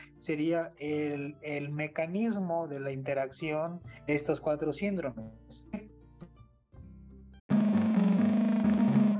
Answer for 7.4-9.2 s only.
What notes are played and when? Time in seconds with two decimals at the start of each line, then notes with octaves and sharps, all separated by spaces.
7.50 D3 G#3 A#3
7.73 G#2 G3 A3
7.96 F#3 G#3
8.19 G#2 G#3 A#3
8.64 E2 G#3 A#3
8.79 G#3 A#3
8.88 C#3
8.95 G#3 A#3